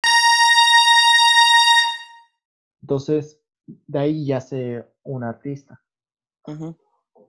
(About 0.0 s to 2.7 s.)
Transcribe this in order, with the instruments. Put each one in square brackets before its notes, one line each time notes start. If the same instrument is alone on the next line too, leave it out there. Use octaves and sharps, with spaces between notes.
[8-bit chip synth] A#5 A#6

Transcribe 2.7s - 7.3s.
Entonces, de ahí ya sé un artista.